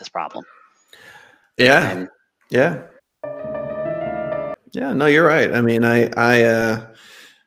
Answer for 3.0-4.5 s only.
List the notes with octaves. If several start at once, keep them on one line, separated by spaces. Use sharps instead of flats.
C#3 D5
D#5
D2
D5
D2
D#5
E3 E5
F5
D2
D#5
C#3
D5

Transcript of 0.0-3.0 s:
this problem yeah. And, yeah.